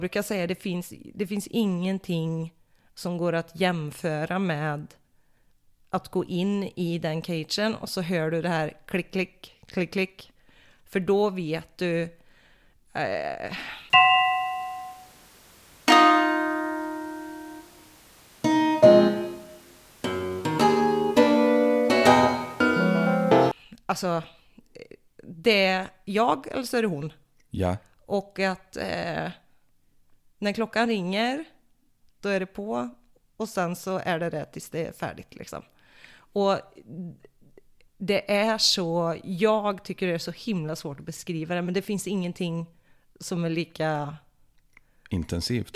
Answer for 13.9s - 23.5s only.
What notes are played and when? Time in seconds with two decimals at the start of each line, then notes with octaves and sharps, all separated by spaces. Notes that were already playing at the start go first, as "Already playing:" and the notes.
13.93 F#5 C6 B6 E7 F7
15.88 D#4 F4 D#6
18.44 D#4
18.83 F3 G#3 C4 D#5
20.04 F#2
20.45 D#3
20.59 D#2 G#4 G#5
21.16 A#3 B3 D4 B4
21.90 F#4 C#5 E5 G#5
22.05 E2 B2 F#4 D#5 G5 G#5
22.60 F#2 B3 D#4 F6
22.76 F3 G#3 C#5
22.94 E3
23.06 C4
23.31 C3 E4 A4 A#4 F5 G#5